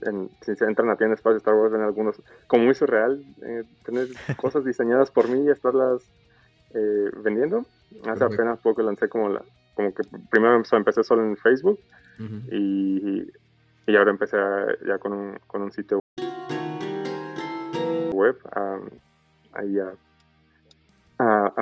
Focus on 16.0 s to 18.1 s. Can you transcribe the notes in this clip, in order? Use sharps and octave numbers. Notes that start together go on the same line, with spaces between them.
F4 F#4
D#3 A3 F#4 C#5
G3 F#4
A#4 C5 G#5
E4 A4 C6
E3 F#3 A#3 A#5